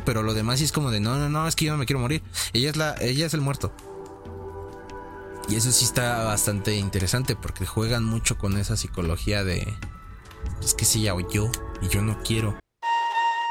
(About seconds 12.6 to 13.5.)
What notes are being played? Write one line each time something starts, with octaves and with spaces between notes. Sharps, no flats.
A#5
A#5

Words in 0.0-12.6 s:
Pero lo demás es como de no, no, no, es que yo no me quiero morir. Ella es la ella es el muerto. Y eso sí está bastante interesante porque juegan mucho con esa psicología de es que si ya o yo y yo no quiero.